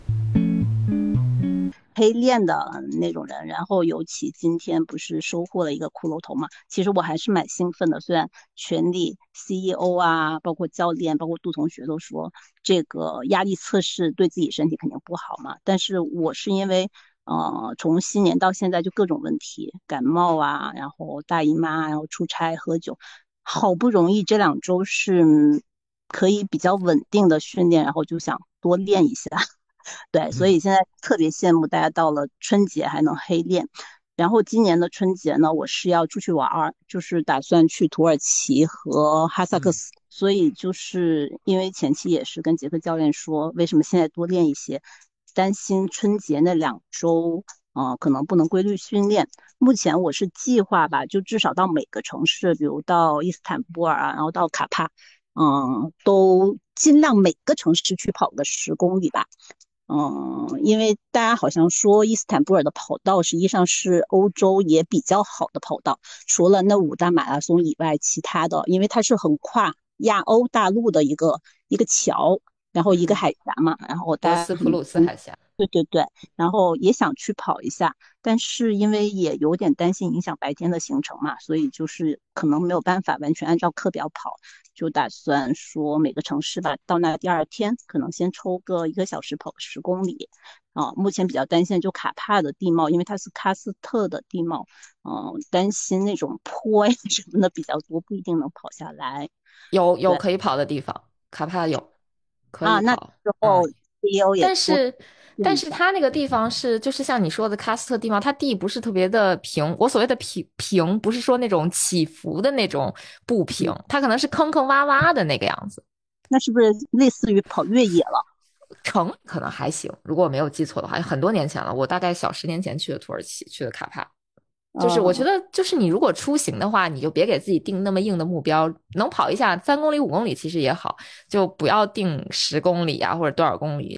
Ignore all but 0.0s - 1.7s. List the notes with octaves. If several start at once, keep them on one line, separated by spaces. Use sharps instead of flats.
A2
F3 A3 C#4
A2
G#3 D4
B2
F#3 C#4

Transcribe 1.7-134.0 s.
黑练的那种人，然后尤其今天不是收获了一个骷髅头嘛，其实我还是蛮兴奋的。虽然全力 CEO 啊，包括教练，包括杜同学都说 这个压力测试对自己身体肯定不好嘛，但是我是因为呃从新年到现在就各种问题，感冒啊，然后大姨妈，然后出差喝酒，好不容易这两周是可以比较稳定的训练，然后就想多练一下。对，所以现在特别羡慕大家到了春节还能黑练。然后今年的春节呢，我是要出去玩儿，就是打算去土耳其和哈萨克斯。所以就是因为前期也是跟杰克教练说，为什么现在多练一些，担心春节那两周啊、呃、可能不能规律训练。目前我是计划吧，就至少到每个城市，比如到伊斯坦布尔啊，然后到卡帕，嗯，都尽量每个城市去跑个十公里吧。嗯，因为大家好像说伊斯坦布尔的跑道实际上是欧洲也比较好的跑道，除了那五大马拉松以外，其他的因为它是横跨亚欧大陆的一个一个桥，然后一个海峡嘛，然后大家斯普鲁斯海峡，对对对，然后也想去跑一下，但是因为也有点担心影响白天的行程嘛，所以就是可能没有办法完全按照课表跑。就打算说每个城市吧，到那第二天可能先抽个一个小时跑个十公里，啊，目前比较担心就卡帕的地貌，因为它是喀斯特的地貌，嗯、担心那种坡呀什么的比较多，不一定能跑下来。有有可以跑的地方，卡帕有可以啊，那跑。之后 CEO 也但是 但是它那个地方是，就是像你说的喀斯特地方，它地不是特别的平。我所谓的平平，不是说那种起伏的那种不平，它可能是坑坑洼洼的那个样子。那是不是类似于跑越野了？城可能还行，如果我没有记错的话，很多年前了，我大概小十年前去的土耳其，去的卡帕。就是我觉哦得，就是你如果出行的话，你就别给自己定那么硬的目标，能跑一下三公里、五公里其实也好，就不要定十公里啊或者多少公里。